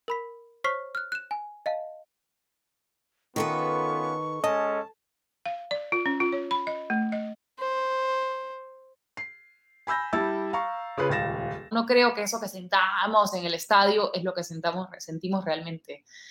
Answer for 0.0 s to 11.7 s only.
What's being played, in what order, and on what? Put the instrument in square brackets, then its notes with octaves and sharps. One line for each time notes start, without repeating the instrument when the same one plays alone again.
[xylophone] A#4 B5 B6
C5 C#5 C#6 F6 B6 C7
F6 F#6
F#6 E7
G#5
D#5 F5 A5
[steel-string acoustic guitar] D#3 A4 B4 [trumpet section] B3 C#4 F4 [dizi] C#6
[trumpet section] G#3 C#4 A4 [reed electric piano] D#5 [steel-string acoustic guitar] A5
[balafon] F5
D5
F4
C#4
F4
C#5
B5
D#5
A3
D#5
[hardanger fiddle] C5
[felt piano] C7
G#5 B5 E6 G6 A#6
G3 E4 A5 E6 A6
F5 A#5 C#6
C#3 F4 G#4 B4
D#1 C#2 A6 A#6 E7